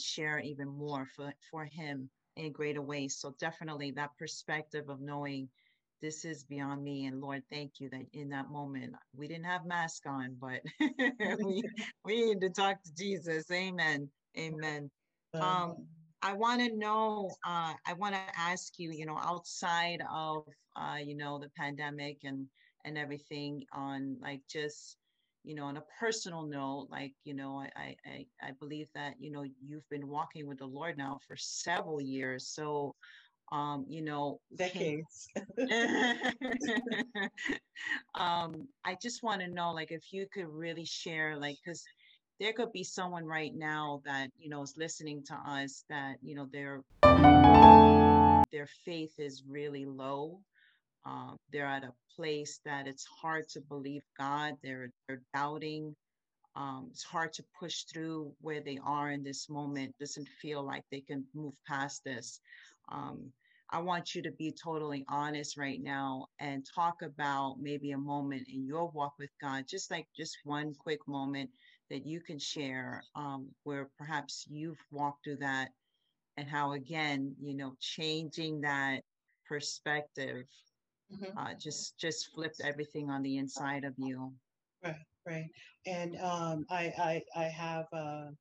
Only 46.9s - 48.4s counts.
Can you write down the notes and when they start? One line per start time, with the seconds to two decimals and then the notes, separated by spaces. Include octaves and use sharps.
47.03 F2 D5
47.18 D3
47.24 F#5
47.33 F2
47.44 G#5
47.48 A3
47.54 A5
47.62 A3 G#5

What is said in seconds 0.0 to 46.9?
share even more for, for Him in greater ways. So definitely that perspective of knowing this is beyond me. And Lord, thank you that in that moment we didn't have mask on, but we we need to talk to Jesus. Amen. Amen. Um, I want to know, uh, I want to ask you, you know, outside of, uh, you know, the pandemic and, and everything on like just, you know, on a personal note, like, you know, I, I, I believe that, you know, you've been walking with the Lord now for several years. So, um, you know, decades. um, I just want to know, like, if you could really share, like, because there could be someone right now that you know is listening to us that you know their